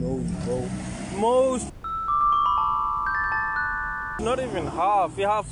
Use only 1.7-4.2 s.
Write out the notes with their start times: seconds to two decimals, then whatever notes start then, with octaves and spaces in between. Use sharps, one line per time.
1.84 E6
2.08 D6
2.21 D6
2.32 C#6
2.46 B5
2.58 A5
3.06 G6
3.15 A6
3.24 G6
3.32 A5 A6
3.56 F#6